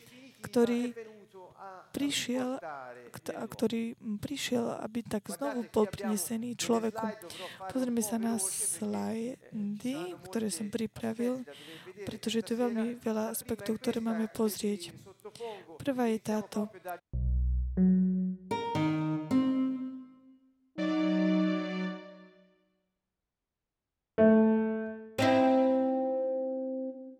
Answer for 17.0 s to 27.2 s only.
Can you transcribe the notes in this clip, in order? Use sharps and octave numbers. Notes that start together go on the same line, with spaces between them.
B1
F#3
A#4
D#3
C4
F#3 D#4 D5
A3
C4 D#4 E4